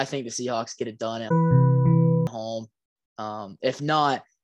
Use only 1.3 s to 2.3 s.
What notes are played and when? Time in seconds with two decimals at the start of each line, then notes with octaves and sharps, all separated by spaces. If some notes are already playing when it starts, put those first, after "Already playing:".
Already playing: E3 B4
1.51 C3
1.86 E3